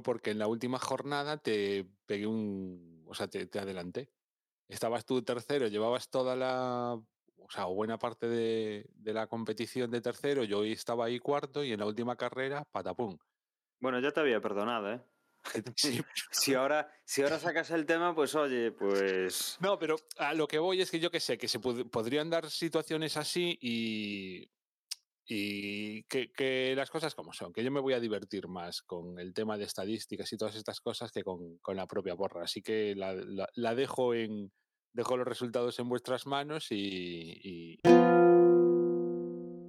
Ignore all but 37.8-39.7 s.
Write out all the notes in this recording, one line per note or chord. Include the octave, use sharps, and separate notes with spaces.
F3 B3 F4